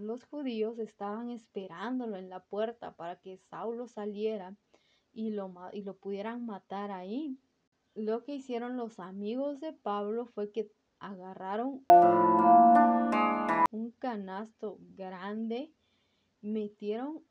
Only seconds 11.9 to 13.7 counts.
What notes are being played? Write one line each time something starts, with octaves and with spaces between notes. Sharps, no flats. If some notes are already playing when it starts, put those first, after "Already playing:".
Already playing: F3 D4
A2
A#3
D4
G#3
E3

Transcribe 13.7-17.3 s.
un canasto grande, metieron